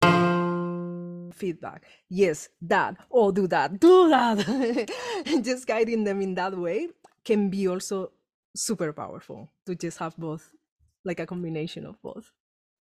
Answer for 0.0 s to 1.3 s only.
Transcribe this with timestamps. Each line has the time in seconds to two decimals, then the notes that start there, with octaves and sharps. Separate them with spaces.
0.02 F3